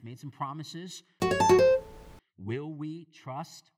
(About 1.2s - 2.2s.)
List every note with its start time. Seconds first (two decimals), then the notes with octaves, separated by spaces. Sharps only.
1.22 F#4
1.31 C#5
1.40 A5
1.49 F#4
1.59 C5